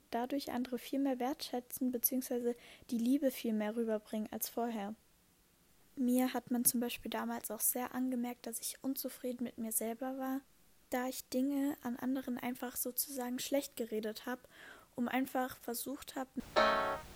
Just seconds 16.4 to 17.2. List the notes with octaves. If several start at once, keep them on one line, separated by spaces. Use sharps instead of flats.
D#3 F#3 A3 C#4 D#4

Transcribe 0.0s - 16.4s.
dadurch andere viel mehr wertschätzen, beziehungsweise die Liebe viel mehr rüberbringen als vorher. Mir hat man zum Beispiel damals auch sehr angemerkt, dass ich unzufrieden mit mir selber war, da ich Dinge an anderen einfach sozusagen schlecht geredet habe, um einfach versucht habe,